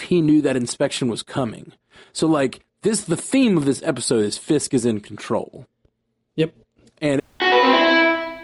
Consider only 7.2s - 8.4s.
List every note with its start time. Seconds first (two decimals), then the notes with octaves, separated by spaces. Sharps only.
7.42 F#4
7.52 B4
7.62 C4
7.73 E4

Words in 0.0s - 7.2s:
he knew that inspection was coming. So like this, the theme of this episode is Fisk is in control Yep. and